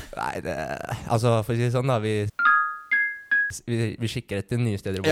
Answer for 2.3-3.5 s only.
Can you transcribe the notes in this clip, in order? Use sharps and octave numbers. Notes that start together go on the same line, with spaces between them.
F6
D#6 G#6
G#6 C7
G#6